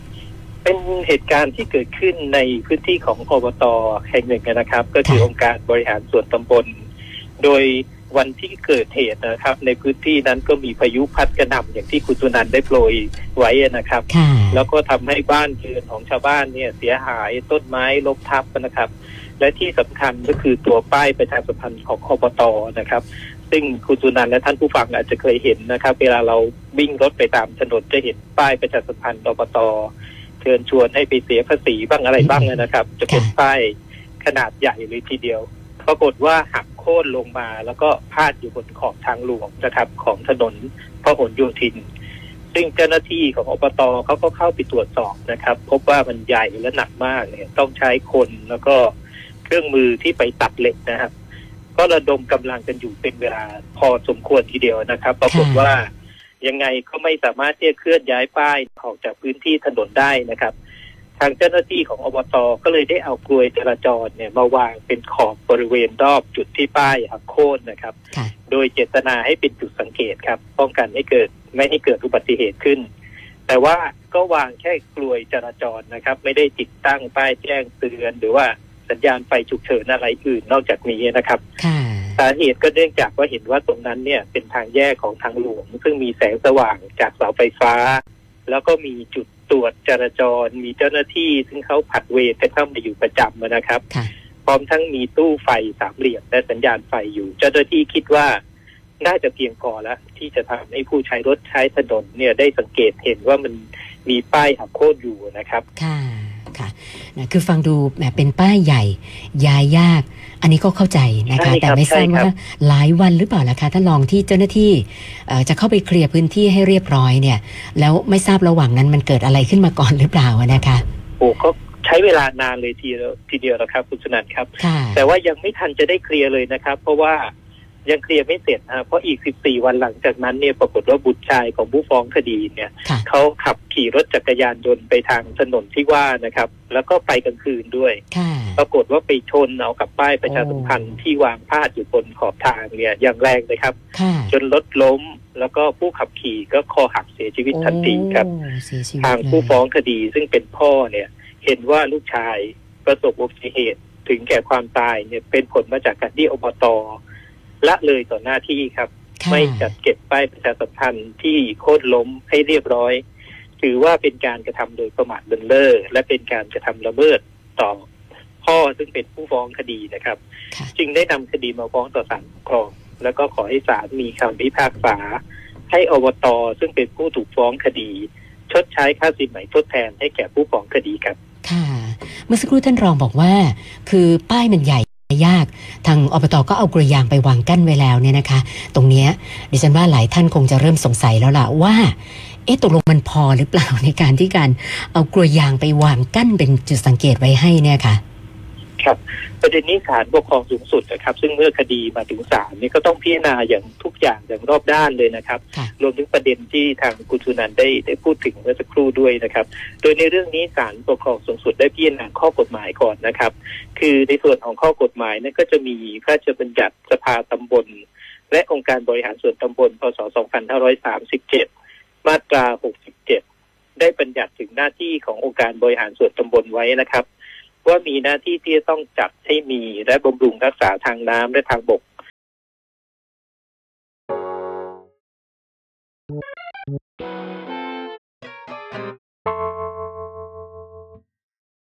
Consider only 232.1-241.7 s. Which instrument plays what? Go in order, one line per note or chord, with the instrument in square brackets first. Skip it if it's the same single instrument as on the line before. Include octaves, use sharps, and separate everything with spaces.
[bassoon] F#2 [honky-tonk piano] G#4 C#5
[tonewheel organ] D3
C#5
F5
G5
C#3
[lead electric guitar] C#3 E4 [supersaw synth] F#3 F#5 D#7 [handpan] B4
[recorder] C4 [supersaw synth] F4 [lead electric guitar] A4 A5
[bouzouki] A#4 B4 C#5
G#4 A4 C#5 D5
A#2 G3 G#3 C4
[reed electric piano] F2 A4 E5 C6 C#6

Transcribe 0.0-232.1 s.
เป็นเหตุการณ์ที่เกิดขึ้นในพื้นที่ของอบตแห่งหนึ่งนะครับ ก็คือค่ะองค์การบริหารส่วนตำบลโดยวันที่เกิดเหตุนะครับ ในพื้นที่นั้นก็มีพายุพัดกระหน่ำอย่างที่คุณสุนันท์ได้โปรยไว้นะครับค่ะแล้วก็ทำให้บ้านเรือนของชาวบ้านเนี่ยเสียหายต้นไม้ล้มทับนะครับและที่สำคัญก็คือตัวป้ายประชาสัมพันธ์ของอบตนะครับซึ่งคุณสุนันท์และท่านผู้ฟังอาจจะเคยเห็นนะครับ เวลาเราวิ่งรถไปตามถนนจะเห็นป้ายประชาสัมพันธ์อบตเชิญชวนให้ไปเสียภาษีบ้างอะไรบ้างนะครับ จะเป็นป้ายขนาดใหญ่เลยทีเดียวปรากฏว่าหัก โค่นลงมา แล้วก็พาดอยู่บนขอบทางหลวงนะครับ ของถนนพหลโยธินซึ่งเจ้าหน้าที่ของอบตเขาก็เข้าไปตรวจสอบนะครับ พบว่ามันใหญ่และหนักมากเนี่ย ต้องใช้คนแล้วก็เครื่องมือที่ไปตัดเหล็กนะครับก็ระดมกำลังกันอยู่เป็นเวลาพอสมควรทีเดียวนะครับปรากฏว่ายังไงก็ไม่สามารถที่จะเคลื่อนย้ายป้ายออกจากพื้นที่ถนนได้นะครับทางเจ้าหน้าที่ของอบตก็เลยได้เอากลวยจราจรเนี่ยมาวางเป็นขอบบริเวณรอบจุดที่ป้ายหักโค่นนะครับค่ะโดยเจตนาให้เป็นจุดสังเกตครับ ป้องกันให้เกิดไม่ให้เกิดอุบัติเหตุขึ้นแต่ว่าก็วางแค่กลวยจราจรนะครับ ไม่ได้ติดตั้งป้ายแจ้งเตือน หรือว่าสัญญาณไฟฉุกเฉินอะไรอื่นนอกจากนี้นะครับค่ะสาเหตุก็เนื่องจากว่าเห็นว่าตรงนั้นเนี่ยเป็นทางแยกของทางหลวง ซึ่งมีแสงสว่างจากเสาไฟฟ้าแล้วก็มีจุด ตรวจจราจร มีเจ้าหน้าที่ ซึ่งเขาผัดเวรกันเข้ามาอยู่ประจำนะครับค่ะพร้อมทั้งมีตู้ไฟสามเหลี่ยมและสัญญาณไฟอยู่ เจ้าหน้าที่คิดว่าน่าจะเพียงพอแล้ว ที่จะทำให้ผู้ใช้รถใช้ถนนเนี่ยได้สังเกตเห็นว่ามันมีป้ายหักโค่นอยู่นะครับค่ะค่ะนะคือฟังดูแหมเป็นป้ายใหญ่ย้ายยากอันนี้ก็เข้าใจนะคะใช่ครับแต่ไม่ทราบใช่ครับว่าหลายวันหรือเปล่าล่ะคะท่านรองที่เจ้าหน้าที่เอ่อจะเข้าไปเคลียร์พื้นที่ให้เรียบร้อยเนี่ยแล้วไม่ทราบระหว่างนั้นมันเกิดอะไรขึ้นมาก่อนหรือเปล่าอะนะคะโอ้ก็ใช้เวลานานเลยทีเดียวทีเดียวนะครับคุณสนันท์ครับค่ะแต่ว่ายังไม่ทันจะได้เคลียร์เลยนะครับ เพราะว่า ยังเคลียร์ไม่เสร็จนะเพราะอีก 14 วันหลังจากนั้นเนี่ยปรากฏว่าบุตรชายของผู้ฟ้องคดีเนี่ยค่ะเขาขับขี่รถจักรยานยนต์ไปทางถนนที่ว่านะครับ แล้วก็ไปกลางคืนด้วยค่ะปรากฏว่าไปชนเอากับป้ายประชาสัมพันธ์ที่วางพาดอยู่บนขอบทางเนี่ยอย่างแรงเลยครับค่ะจนรถล้ม แล้วก็ผู้ขับขี่ก็คอหักเสียชีวิตทันทีครับโอ้เสียชีวิตทางเลยผู้ฟ้องคดีซึ่งเป็นพ่อเนี่ยเห็นว่าลูกชายประสบอุบัติเหตุถึงแก่ความตายเนี่ยเป็นผลมาจากการที่อบตละเลยต่อหน้าที่ครับค่ะไม่จัดเก็บป้ายประชาสัมพันธ์ที่โค่นล้มให้เรียบร้อยถือว่าเป็นการกระทำโดยประมาทเลินเล่อและเป็นการกระทำละเมิดต่อพ่อซึ่งเป็นผู้ฟ้องคดีนะครับค่ะจึงได้นำคดีมาฟ้องต่อศาลปกครองแล้วก็ขอให้ศาลมีคำพิพากษาให้อบตซึ่งเป็นผู้ถูกฟ้องคดีชดใช้ค่าสินไหมทดแทนให้แก่ผู้ฟ้องคดีครับค่ะเมื่อสักครู่ท่านรองบอกว่าคือป้ายมันใหญ่ยากทางอบตก็เอากระยางไปวางกั้นไว้แล้วเนี่ยนะคะตรงนี้ดิฉันว่าหลายท่านคงจะเริ่มสงสัยแล้วล่ะว่าเอ๊ะตกลงมันพอหรือเปล่าในการที่การเอากระยางไปวางกั้นเป็นจุดสังเกตไว้ให้เนี่ยค่ะครับประเด็นนี้ศาลปกครองสูงสุดนะครับ ซึ่งเมื่อคดีมาถึงศาลนี่ก็ต้องพิจารณาอย่างทุกอย่างอย่างรอบด้านเลยนะครับค่ะรวมถึงประเด็นที่ทางคุณสุนันท์ได้ได้พูดถึงเมื่อสักครู่ด้วยนะครับโดยในเรื่องนี้ศาลปกครองสูงสุดได้พิจารณาข้อกฎหมายก่อนนะครับคือในส่วนของข้อกฎหมายนั้นก็จะมีพระราชบัญญัติสภาตำบลและองค์การบริหารส่วนตำบลพศ 2537 มาตรา 67 ได้บัญญัติถึงหน้าที่ขององค์การบริหารส่วนตำบลไว้นะครับ ว่ามีหน้าที่ที่จะต้องจัดให้มีและบำรุงรักษาทางน้ำและทางบก